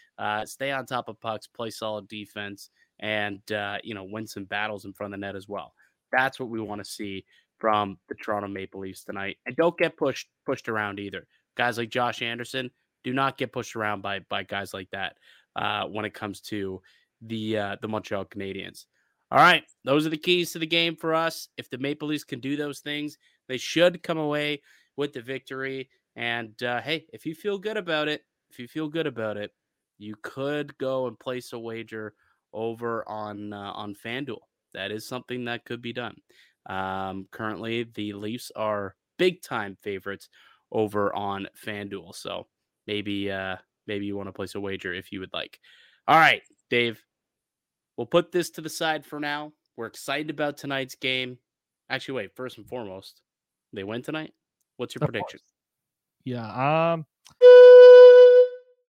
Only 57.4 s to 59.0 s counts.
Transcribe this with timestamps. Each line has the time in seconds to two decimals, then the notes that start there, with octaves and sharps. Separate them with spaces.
57.41 B4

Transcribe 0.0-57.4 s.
uh, stay on top of pucks, play solid defense, and uh, you know win some battles in front of the net as well. That's what we want to see from the Toronto Maple Leafs tonight, and don't get pushed pushed around either. Guys like Josh Anderson do not get pushed around by by guys like that uh, when it comes to the uh, the Montreal Canadiens. All right, those are the keys to the game for us. If the Maple Leafs can do those things, they should come away with the victory. And uh, hey, if you feel good about it, if you feel good about it, you could go and place a wager over on uh, on FanDuel. That is something that could be done. Um, currently, the Leafs are big time favorites over on FanDuel. So maybe uh, maybe you want to place a wager if you would like. All right, Dave, we'll put this to the side for now. We're excited about tonight's game. Actually, wait, first and foremost, they win tonight. What's your of prediction? Course. Yeah, um,